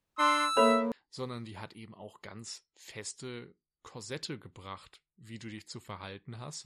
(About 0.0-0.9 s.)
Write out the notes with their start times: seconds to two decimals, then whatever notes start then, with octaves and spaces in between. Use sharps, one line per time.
0.19 D4 C6 E6
0.57 A#3 A4 C#5 E5 B5